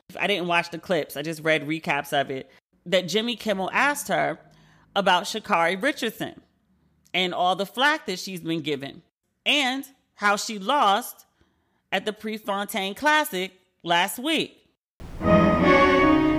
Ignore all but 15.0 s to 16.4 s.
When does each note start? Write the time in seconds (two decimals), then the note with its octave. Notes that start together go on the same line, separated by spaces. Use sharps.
15.23 E2 G2 F3 G#3 D#5
15.60 C#4 D4 F#4 C#5
16.01 C#3 D#4